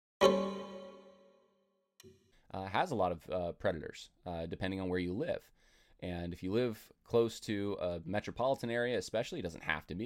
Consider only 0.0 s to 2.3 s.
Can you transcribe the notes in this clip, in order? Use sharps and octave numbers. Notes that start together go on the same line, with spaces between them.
G3 C#4 A4 C5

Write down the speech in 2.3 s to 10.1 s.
uh, has a lot of uh, predators, uh, depending on where you live. And if you live close to a metropolitan area, especially, it doesn't have to be.